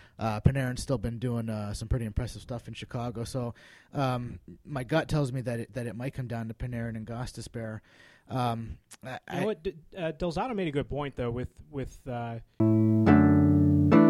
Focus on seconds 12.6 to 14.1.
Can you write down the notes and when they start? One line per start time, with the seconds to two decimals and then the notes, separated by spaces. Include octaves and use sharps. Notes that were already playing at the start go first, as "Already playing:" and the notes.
Already playing: A2 A3 E4
13.06 F#2 D3 A3
13.92 E3 A3 D4